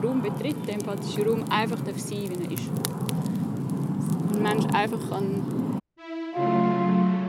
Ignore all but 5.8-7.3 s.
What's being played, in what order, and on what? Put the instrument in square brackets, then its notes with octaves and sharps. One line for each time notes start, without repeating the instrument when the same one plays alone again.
[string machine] E4
[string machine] C#3 F#3 A3 [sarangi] F4